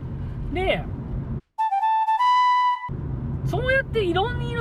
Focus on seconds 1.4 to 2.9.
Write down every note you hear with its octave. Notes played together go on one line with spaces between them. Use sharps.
A5
G5
A5
A5
B5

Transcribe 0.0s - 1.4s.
で